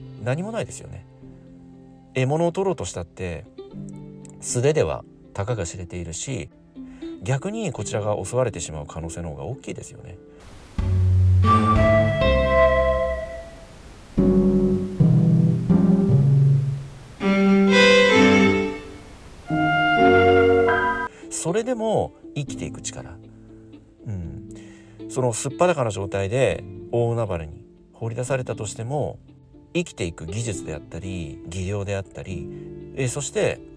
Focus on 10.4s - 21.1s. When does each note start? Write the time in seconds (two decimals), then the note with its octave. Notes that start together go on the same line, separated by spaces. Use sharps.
10.78 F#2
11.44 G#2 A3 D6
11.76 D3 E5
12.21 C2 C5
14.17 G1 G2 F#3 C#4
15.00 G2 B2 D3 E3
15.69 F3 G3 G#3 C#4
16.09 A#2 C#3
17.21 G3
17.69 B4 C5
18.12 G2 C4 A4
19.50 D#3 F5
19.97 F#2 A#3 F#4
20.67 B5 D#6 G6